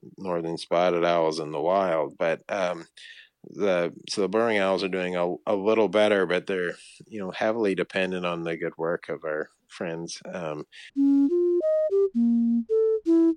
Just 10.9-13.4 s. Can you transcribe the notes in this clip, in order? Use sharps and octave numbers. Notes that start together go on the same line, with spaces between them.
C#4
F4
D#5
G4
A#3
A4
E4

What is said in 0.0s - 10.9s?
northern spotted owls in the wild, but um, the so the burrowing owls are doing a, a little better, but they're you know heavily dependent on the good work of our friends um,